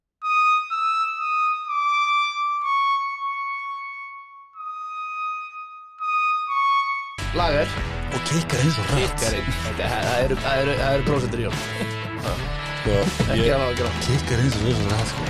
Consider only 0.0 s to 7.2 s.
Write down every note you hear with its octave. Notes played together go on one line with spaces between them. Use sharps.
D#6
E6
D#6
D6
C#6
C#6
D#6
D#6
C#6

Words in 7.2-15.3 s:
lager. Og keikar eins og Þetta það eru- það eru það eru prósentur í hann Sko, ég keikar eins og rætt sko.